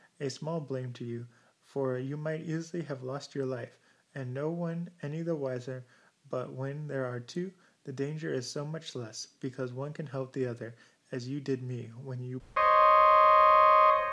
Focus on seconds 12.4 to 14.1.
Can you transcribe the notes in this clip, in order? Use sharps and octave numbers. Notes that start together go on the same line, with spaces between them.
C5 C#5 D#5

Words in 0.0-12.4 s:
A small blame to you, for you might easily have lost your life, and no one any the wiser but when there are two, the danger is so much less, because one can help the other, as you did me when you